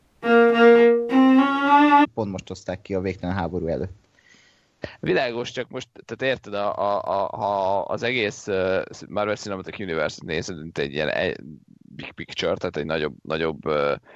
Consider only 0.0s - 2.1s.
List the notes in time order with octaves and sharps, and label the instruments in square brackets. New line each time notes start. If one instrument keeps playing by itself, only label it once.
[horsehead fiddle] A#3
A#3
C4
C#4
D4